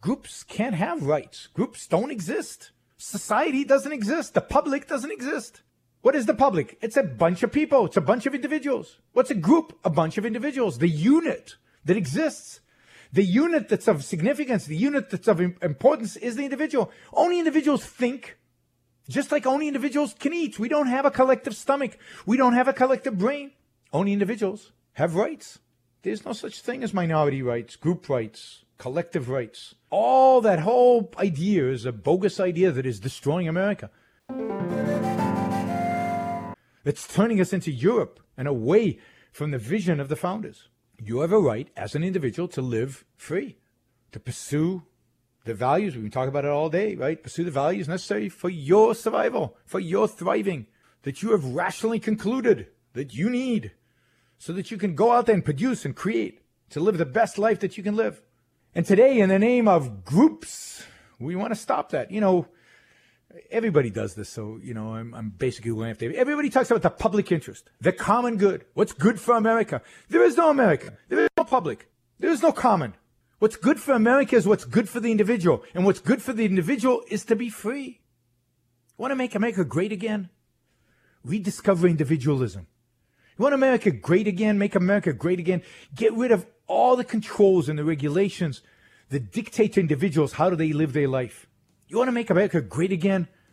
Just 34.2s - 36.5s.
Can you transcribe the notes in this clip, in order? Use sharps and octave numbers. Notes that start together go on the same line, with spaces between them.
C4
A3
G3
F3
A2 D3 C5
F3 D5
A2 D3
G5
G2 C3 A5
G5
G5
F5